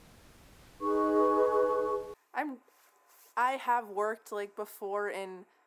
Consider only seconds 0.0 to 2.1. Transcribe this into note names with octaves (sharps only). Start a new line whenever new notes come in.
D#4 G#4 B4 C#6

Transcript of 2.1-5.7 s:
I'm. I have worked like before in,